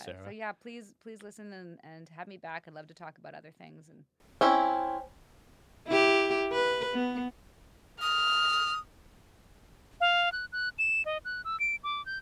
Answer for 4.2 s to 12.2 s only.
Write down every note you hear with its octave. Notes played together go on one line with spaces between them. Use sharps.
C4 C#4 E4
E4 G4
B4
B3
D#6 F6
F5
F#6
F#6
E7
D#5
F#6
E6
D7
D6
G6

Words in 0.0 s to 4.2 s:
Sarah. So yeah, please, please listen and, and have me back. I'd love to talk about other things and